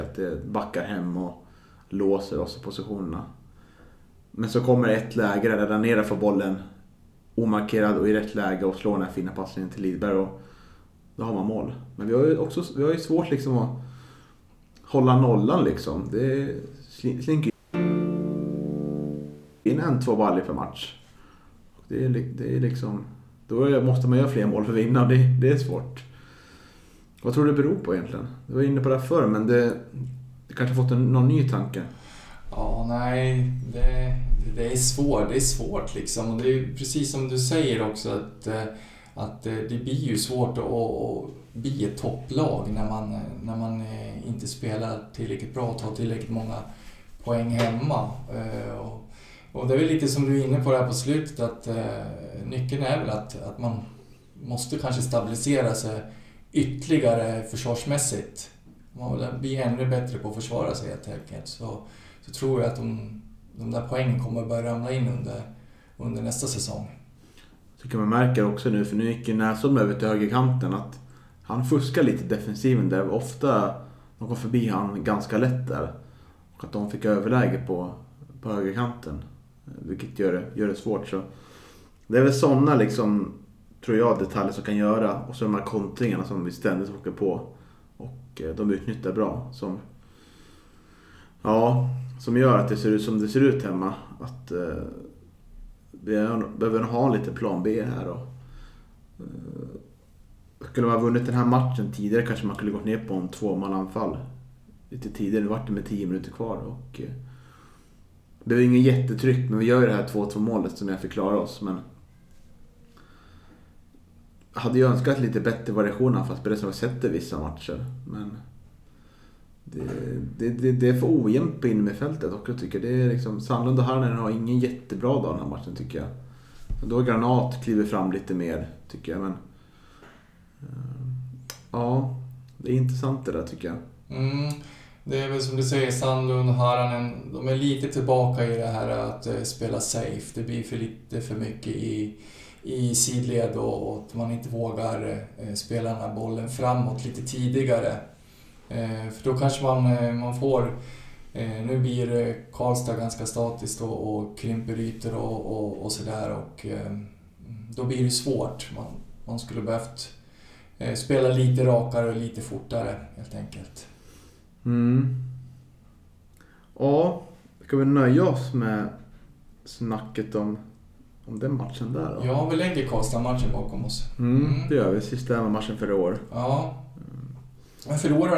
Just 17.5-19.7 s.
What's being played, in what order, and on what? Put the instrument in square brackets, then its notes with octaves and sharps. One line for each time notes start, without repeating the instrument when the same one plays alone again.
[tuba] D2 [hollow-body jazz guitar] F3 D4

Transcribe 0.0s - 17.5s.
jag. Att det backar hem och låser oss i positionerna. Men så kommer ett läge där Ranera får bollen omarkerad och i rätt läge och slår den här fina passningen till Lidberg och då har man mål. Men vi har ju också vi har ju svårt liksom att hålla nollan liksom. Det slinker